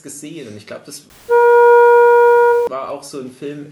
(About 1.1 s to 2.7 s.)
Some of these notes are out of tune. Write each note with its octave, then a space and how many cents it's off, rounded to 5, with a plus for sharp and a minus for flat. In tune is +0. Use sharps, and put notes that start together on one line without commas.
A#4 +40